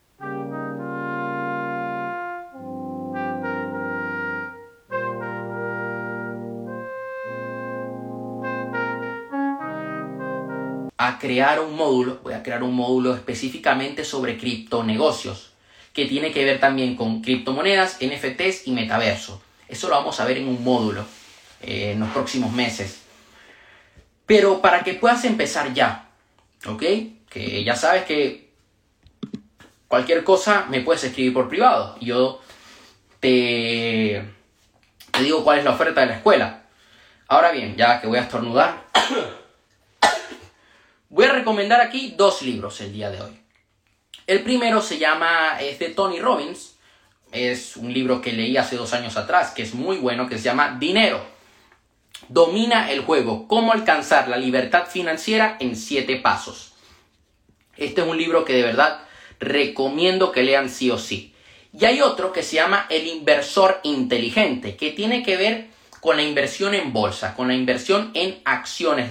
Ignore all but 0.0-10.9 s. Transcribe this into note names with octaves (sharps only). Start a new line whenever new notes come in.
C#3 G3 A#3 G4
D#4
F4
G2 F3 C4
G4
A#4
A#4
A#2 G3 A#3 C5
A#4
A#4
C5
A#2 G#3 C4
C5
A#4
A#4
C#4
C3 D#3 G3 C4 D#4
C5
A#4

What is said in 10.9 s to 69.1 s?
a crear un módulo, voy a crear un módulo específicamente sobre criptonegocios, que tiene que ver también con criptomonedas, NFTs y metaverso. Eso lo vamos a ver en un módulo eh, en los próximos meses. Pero para que puedas empezar ya, ¿ok? Que ya sabes que cualquier cosa me puedes escribir por privado. Yo te, te digo cuál es la oferta de la escuela. Ahora bien, ya que voy a estornudar, Voy a recomendar aquí dos libros el día de hoy. El primero se llama, es de Tony Robbins, es un libro que leí hace dos años atrás, que es muy bueno, que se llama Dinero. Domina el juego, cómo alcanzar la libertad financiera en siete pasos. Este es un libro que de verdad recomiendo que lean sí o sí. Y hay otro que se llama El inversor inteligente, que tiene que ver con la inversión en bolsa, con la inversión en acciones